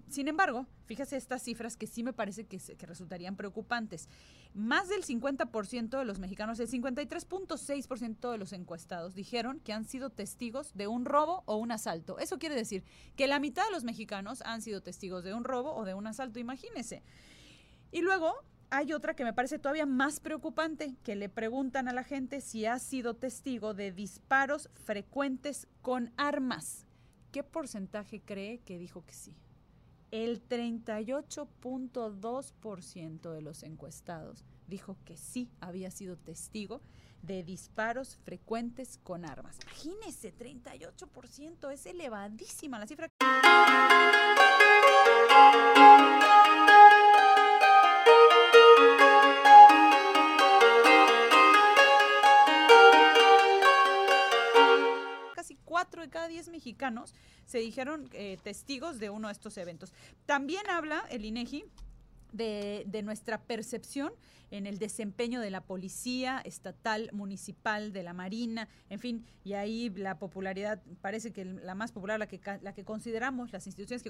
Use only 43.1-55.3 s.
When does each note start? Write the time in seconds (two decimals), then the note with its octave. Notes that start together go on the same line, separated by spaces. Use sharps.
43.21 C4
43.43 F4 G#4
43.67 C4
43.90 F4 G#4
44.13 G#4
44.37 C#5 G5
44.60 G#4
44.83 C#5 G5
45.05 A#3
45.29 C#4 G#4 C5
45.53 A#3
45.75 C#4 G#4 C5
45.99 D#4
46.21 G#4 D#5 G#5
46.45 D#4
46.67 G#4 D#5 G#5
46.91 G#4
47.14 D#5 G5
47.37 G#4
47.61 D#5 G5
47.83 F4
48.06 A#4 D#5
48.30 F4
48.53 A#4 D#5
48.77 C#4
48.99 G#4 C#5 G#5
49.22 C#4
49.45 G#4 C#5 G#5
49.69 D#4
49.91 G4 C#5
50.15 D#4
50.39 G4 C#5
50.61 A#3
50.84 D#4 G4 C5
51.08 A#3
51.31 D#4 G4 C5
51.54 G#4
51.77 C#5 G#5
52.00 G#4
52.23 C#5 G#5
52.47 D#4
52.69 G4 A#4
52.92 D#4
53.15 G4 A#4
53.39 G4
53.62 C#5 G5
53.85 G4
54.08 C#5 G5
54.31 A#3
54.54 C#4 G4 A#4